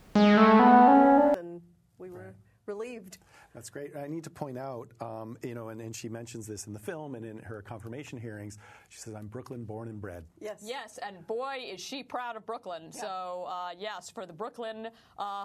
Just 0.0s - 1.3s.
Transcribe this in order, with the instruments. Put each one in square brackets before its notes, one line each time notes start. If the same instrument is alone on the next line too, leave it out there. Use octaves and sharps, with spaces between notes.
[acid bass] G#3
A3
B3
C#4
D4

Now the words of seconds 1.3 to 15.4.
and we were relieved. That's great. I need to point out, um, you know, and, and she mentions this in the film and in her confirmation hearings. She says, "I'm Brooklyn born and bred." Yes. Yes, and boy, is she proud of Brooklyn. So, uh, yes, for the Brooklyn uh,